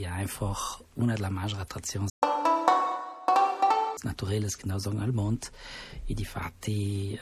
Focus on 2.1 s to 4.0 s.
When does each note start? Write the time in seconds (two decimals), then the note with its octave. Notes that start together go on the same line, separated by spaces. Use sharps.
2.23 D4
2.45 E4
2.68 F#4
3.28 F#4
3.36 G4
3.62 G4
3.70 A4